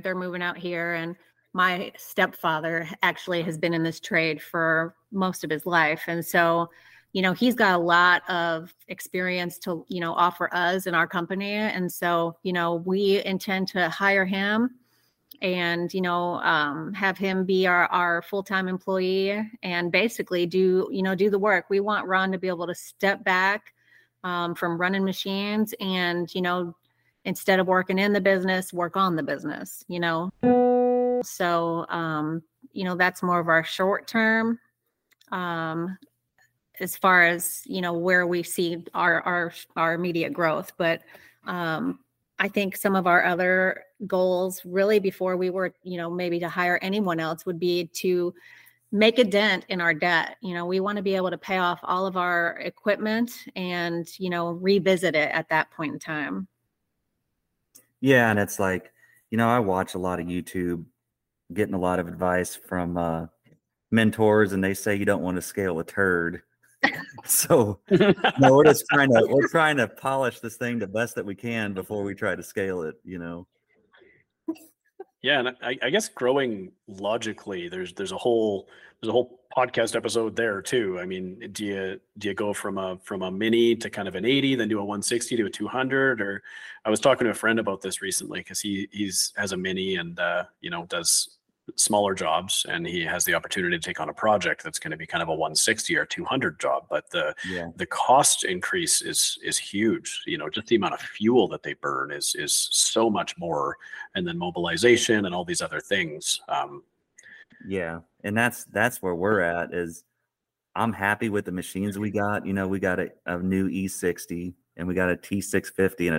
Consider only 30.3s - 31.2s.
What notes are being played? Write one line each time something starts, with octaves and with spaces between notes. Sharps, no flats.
B3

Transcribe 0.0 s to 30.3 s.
They're moving out here, and my stepfather actually has been in this trade for most of his life, and so you know he's got a lot of experience to you know offer us in our company, and so you know we intend to hire him and you know um, have him be our, our full-time employee and basically do you know do the work. We want ron to be able to step back um, from running machines and you know instead of working in the business work on the business you know?